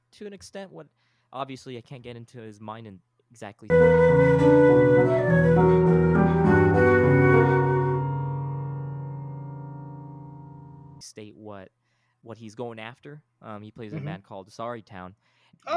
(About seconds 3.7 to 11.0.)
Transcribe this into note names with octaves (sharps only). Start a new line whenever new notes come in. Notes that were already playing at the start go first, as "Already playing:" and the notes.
Already playing: E2 B4
A#3
C#3
D4 B4
B2
F#3
E5
D5
E2 C#5
B4
F#3 A#4 B4
E2 A#4
G3 G4
G2 F#4
B3 F#4
C#3
A#3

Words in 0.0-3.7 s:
to an extent what obviously I can't get into his mind and exactly